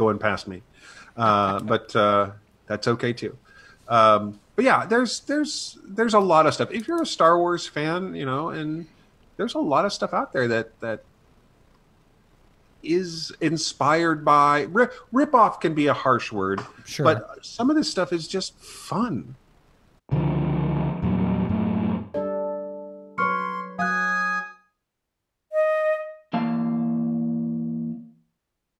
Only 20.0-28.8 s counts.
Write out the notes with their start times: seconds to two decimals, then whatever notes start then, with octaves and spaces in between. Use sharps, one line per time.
20.11 C#2 D3 E3 F3
21.02 E2 A#2 F#3 G3
21.49 F#2 A2 G#3 B3
22.14 G3 D4 A4 D5
23.18 F#3 B4 C#5 C6 C#6 F6 C#7
23.79 F#3 F5 G#5 D#6 F#6
25.52 D#5
26.33 E2 A#3 F5 A5